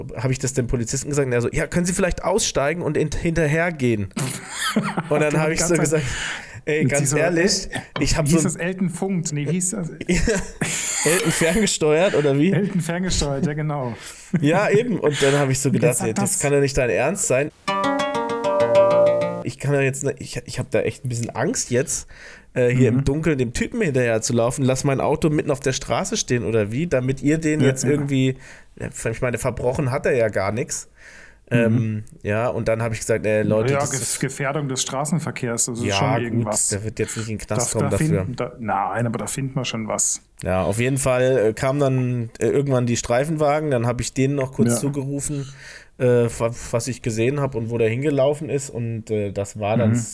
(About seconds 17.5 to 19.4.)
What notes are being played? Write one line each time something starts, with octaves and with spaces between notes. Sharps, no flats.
G3 D5
C#4
C#4 C#5
A#3
A#3
G3
A#2
G3
F3
F3
F3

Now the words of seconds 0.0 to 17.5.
habe ich das dem Polizisten gesagt, und er so, ja, können Sie vielleicht aussteigen und hinterhergehen? und dann habe ich so gesagt, ey, ganz ehrlich, ich habe so. Wie hieß das Elton Funkt? Nee, wie hieß das? Elton ferngesteuert oder wie? Elton ferngesteuert, ja genau. ja, eben. Und dann habe ich so gedacht, das, das kann ja nicht dein Ernst sein.